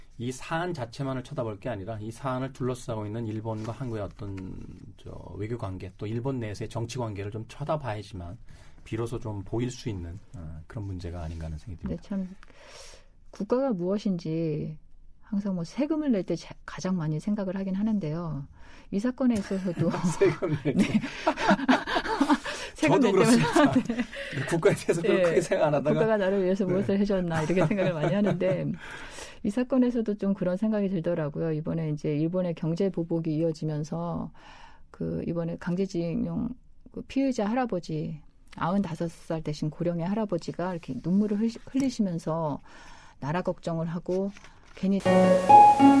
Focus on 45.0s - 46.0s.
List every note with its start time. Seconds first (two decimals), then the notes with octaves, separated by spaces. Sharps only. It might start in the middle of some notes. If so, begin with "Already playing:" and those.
45.05 F#3
45.24 C#5
45.49 G#5
45.79 C#4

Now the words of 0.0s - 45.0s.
이 사안 자체만을 쳐다볼 게 아니라 이 사안을 둘러싸고 있는 일본과 한국의 어떤 저 외교 관계 또 일본 내에서의 정치 관계를 좀 쳐다봐야지만 비로소 좀 보일 수 있는 어, 그런 문제가 아닌가 하는 생각이 듭니다. 네, 참 국가가 무엇인지 항상 뭐 세금을 낼때 가장 많이 생각을 하긴 하는데요. 이 사건에 있어서도 세금 낼 때. 네. 세금 저도 그렇습니다. 네. 국가에 대해서 네. 크게 생각 안 하다가 국가가 나를 위해서 무엇을 네. 해줬나 이렇게 생각을 많이 하는데 이 사건에서도 좀 그런 생각이 들더라고요. 이번에 이제 일본의 경제 보복이 이어지면서 그 이번에 강제징용 그 피의자 할아버지 95살 되신 고령의 할아버지가 이렇게 눈물을 흘리시면서 나라 걱정을 하고 괜히